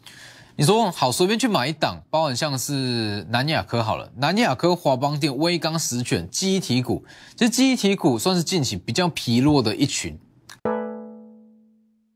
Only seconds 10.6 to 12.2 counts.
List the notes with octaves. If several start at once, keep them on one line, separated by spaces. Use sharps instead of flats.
A3 A4 B4 D5 E5 G#5